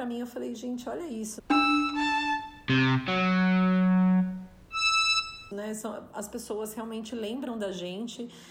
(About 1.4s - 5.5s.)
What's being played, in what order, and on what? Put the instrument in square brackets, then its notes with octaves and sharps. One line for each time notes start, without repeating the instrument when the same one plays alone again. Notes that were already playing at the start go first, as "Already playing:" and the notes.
[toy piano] D4 [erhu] E6
[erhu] A5
[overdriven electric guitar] C3
F#3
[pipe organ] E6